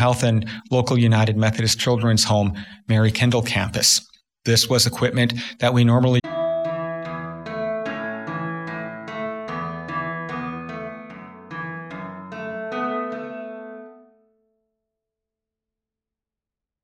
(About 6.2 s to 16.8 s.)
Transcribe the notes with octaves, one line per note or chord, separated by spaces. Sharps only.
E2 E4
E3
E2
A3
A2 C#4
E3
A2
A3
E2 B3
E3
E2 B3
A3
F#2
E3
F#2
A3
A3 B3
A3